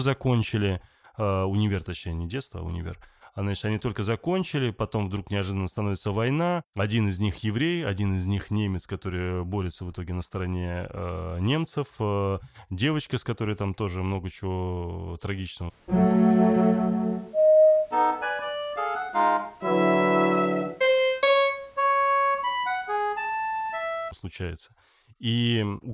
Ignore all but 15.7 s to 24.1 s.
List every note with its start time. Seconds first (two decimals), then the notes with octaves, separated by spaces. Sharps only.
15.91 F#3 A3
17.35 D#5
17.92 B3 D#4 A4
18.22 B4 D5 G#5
18.41 D5
18.77 G#4 A4 F5
18.95 F#5
19.14 G#3 D#4 F4 F5
19.63 D3 E3 F#3 E4 E5
20.81 C5
21.23 C#5
21.77 C#5
22.44 B5
22.66 F#5
22.88 G#4
23.17 A5
23.73 E5